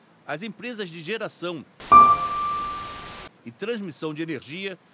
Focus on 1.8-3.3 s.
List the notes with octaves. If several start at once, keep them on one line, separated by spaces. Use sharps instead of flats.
D6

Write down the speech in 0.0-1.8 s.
as empresas de geração